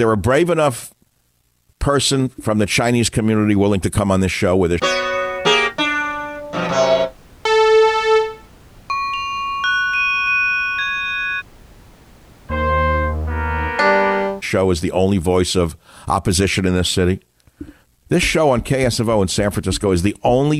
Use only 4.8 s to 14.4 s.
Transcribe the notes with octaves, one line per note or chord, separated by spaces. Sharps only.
B3 F#4 C#5
A#3 G4 G#4
D4
G2 B2 F3
F#2 C3 C#4
A4
C#6
F7
F#6
D#7
D#7
G#6
D#2 C5
A#3 B3 A#4
G3 D4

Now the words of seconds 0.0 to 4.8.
there a brave enough person from the Chinese community willing to come on this show where this